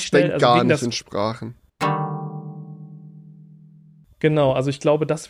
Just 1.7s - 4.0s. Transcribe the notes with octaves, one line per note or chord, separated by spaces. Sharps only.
D3 D#3 F#3 G3 A3